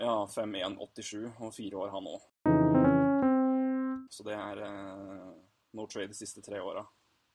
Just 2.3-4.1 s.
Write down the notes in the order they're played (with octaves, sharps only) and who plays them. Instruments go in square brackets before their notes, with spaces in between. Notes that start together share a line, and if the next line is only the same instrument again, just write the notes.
[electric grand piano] F2 C#3 E3 D#4
C4
C#4
C4